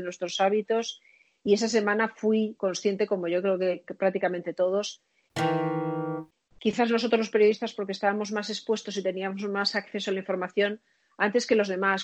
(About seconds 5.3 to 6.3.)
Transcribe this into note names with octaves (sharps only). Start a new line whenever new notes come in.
D#3 E3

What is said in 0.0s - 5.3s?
nuestros hábitos. Y esa semana fui consciente, como yo creo que, prácticamente todos,